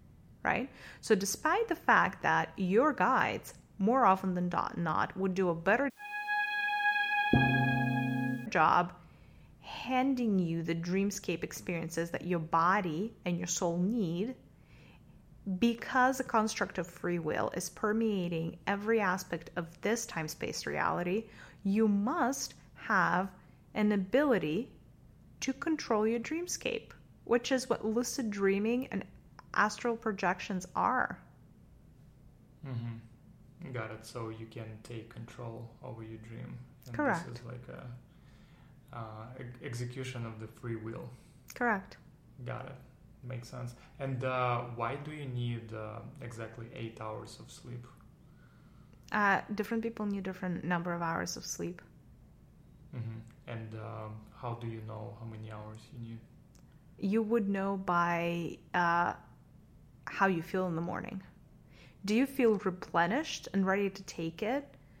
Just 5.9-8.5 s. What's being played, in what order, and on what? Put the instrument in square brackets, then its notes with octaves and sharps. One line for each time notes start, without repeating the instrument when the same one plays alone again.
[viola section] G#5
[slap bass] C3 A#3